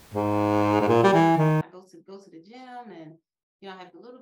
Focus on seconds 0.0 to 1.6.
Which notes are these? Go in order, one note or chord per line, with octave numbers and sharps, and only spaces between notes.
G#2
G#2
A#2
G3
E3
D#3